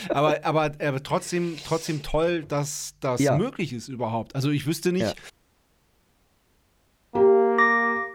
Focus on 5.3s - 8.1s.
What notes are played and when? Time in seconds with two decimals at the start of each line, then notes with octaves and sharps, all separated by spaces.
7.15 A#3 G4
7.58 D6 A#6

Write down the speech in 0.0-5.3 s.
aber, aber, aber trotzdem, trotzdem toll, dass das ja. möglich ist überhaupt. Also ich wüsste nicht, ja.